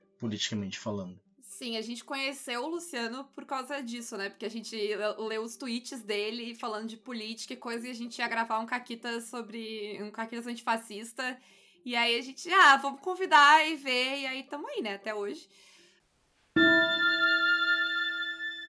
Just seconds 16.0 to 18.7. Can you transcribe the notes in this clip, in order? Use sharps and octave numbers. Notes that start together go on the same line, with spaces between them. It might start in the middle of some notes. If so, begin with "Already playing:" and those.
E4 F6 A6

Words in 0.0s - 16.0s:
politicamente falando. Sim, a gente conheceu o Luciano por causa disso, né? Porque a gente leu os tweets dele falando de política e coisa, e a gente ia gravar um Caquita sobre. um Caquitas antifascista. E aí a gente, ah, vamos convidar e ver, e aí tamo aí, né, até hoje.